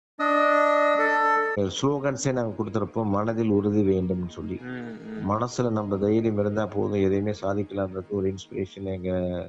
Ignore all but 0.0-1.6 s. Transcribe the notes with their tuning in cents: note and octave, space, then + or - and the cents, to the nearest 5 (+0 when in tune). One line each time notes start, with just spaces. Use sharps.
D4 +0 D#5 +0 D#6 +45
A4 +15 A5 +10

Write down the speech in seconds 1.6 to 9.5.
ஸ்லோகன்ஸே நாங்க கொடுத்திருப்போம் மனதில் உறுதி வேண்டும்னு சொல்லி. மனசுல நம்ம தைரியம் இருந்தா போதும் எதையுமே சாதிக்கலாம்ன்றது ஒரு இன்ஸ்பிரேஷன் எங்க